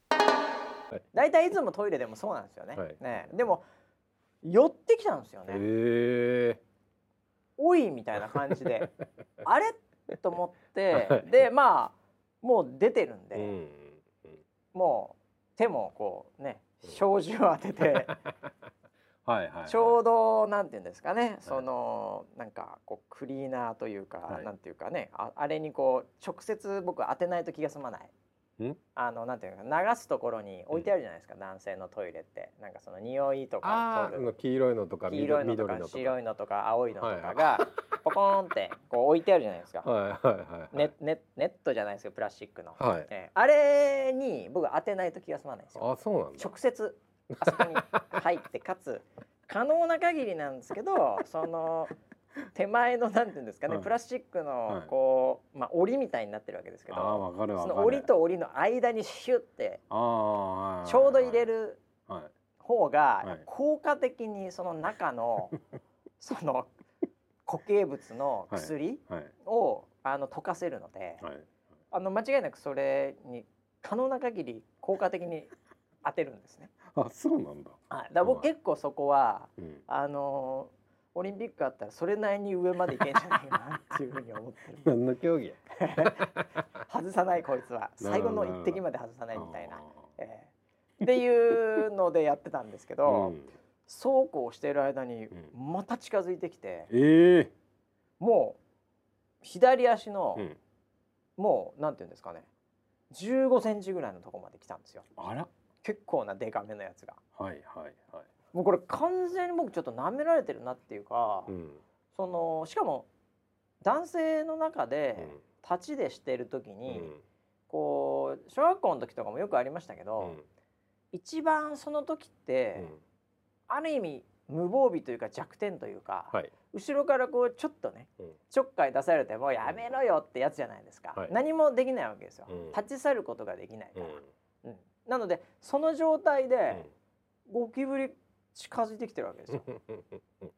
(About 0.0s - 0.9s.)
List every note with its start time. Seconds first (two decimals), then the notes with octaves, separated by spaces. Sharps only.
0.11 D#4
0.20 G#4
0.28 D4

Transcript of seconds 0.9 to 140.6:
大体いつもトイレでもそうなんですよね。ね。でも寄ってきたんですよね。おいみたいな感じで。あれ？と思って。でまあもう出てるんで、もう手もこうね障子を当ててはいはい、ちょうどなんていうんですかね、そのなんかこうクリーナーというか、はい、なんていうかねああれにこう直接僕当てないと気が済まない。あのなんていうか流すところに置いてあるじゃないですか、うん、男性のトイレって。なんかその匂いとか取る。黄色いのとか黄色いのとか白いのとか青いのとかがポコーンってこう置いてあるじゃないですか、はいはいはい、ネットじゃないですかプラスチックの、はい、えー、あれに僕当てないと気が済まないんですよ。あそうなん直接あそこに入ってかつ可能な限りなんですけどその手前のなんていうんですかね、はい、プラスチックのこう、まあ折りみたいになってるわけですけどその折りと折りの間にシュッてちょうど入れる方が効果的にその中のその固形物の薬をあの溶かせるので、あの間違いなくそれに可能な限り効果的に当てるんですね。あそうなんだ。はい、だ僕結構そこは、うん、あのオリンピックあったらそれなりに上までいけんじゃないかなっていうふうに思ってる。何の競技外さないこいつは最後の一滴まで外さないみたいな。えー、っていうのでやってたんですけど、うん、そうこうしている間にまた近づいてきて、うん、えー、もう左足の、うん、もうなんていうんですかね 15センチぐらいのところまで来たんですよ。あら結構なデカめのやつが。はいはいはい。もうこれ完全に僕ちょっと舐められてるなっていうか、うん、そのしかも男性の中で立ちでしてる時に、うん、こう小学校の時とかもよくありましたけど、うん、一番その時って、ある意味無防備というか弱点というか、はい、後ろからこうちょっとね、ちょっかい出されてもやめろよってやつじゃないですか、はい、何もできないわけですよ、立ち去ることができないから。うん。なのでその状態で、ゴキブリ近づいてきてるわけですよ。